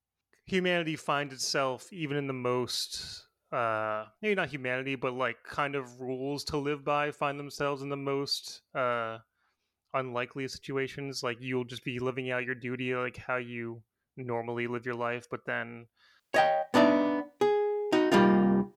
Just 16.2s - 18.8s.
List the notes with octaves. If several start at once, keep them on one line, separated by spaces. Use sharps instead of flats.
C#5 D#5 G5
B3 D4 D#4 D5 E5
G#4
D#4 F#4
C2 G3 A#3 D#4 F4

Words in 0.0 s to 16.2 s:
humanity finds itself even in the most uh maybe not humanity but like kind of rules to live by find themselves in the most uh unlikely situations like you'll just be living out your duty like how you normally live your life but then